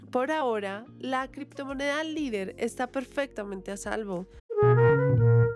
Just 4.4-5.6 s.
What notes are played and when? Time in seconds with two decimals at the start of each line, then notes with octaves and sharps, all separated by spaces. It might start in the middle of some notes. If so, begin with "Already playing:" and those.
4.50 A#4
4.55 G#4
4.62 B2
4.76 A#4
4.89 C#3
4.97 B4
5.10 B2
5.17 A#2 A#4